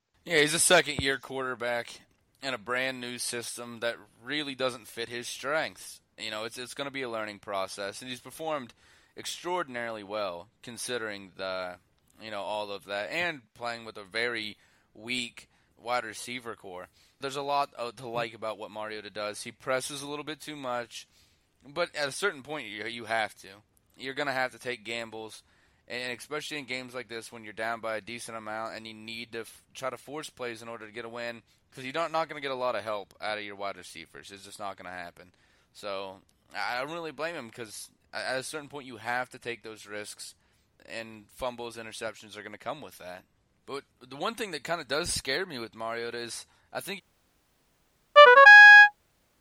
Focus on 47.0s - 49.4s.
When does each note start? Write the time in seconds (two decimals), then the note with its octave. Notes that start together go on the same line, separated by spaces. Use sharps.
48.16 D5
48.26 B4
48.36 C#5
48.45 G#5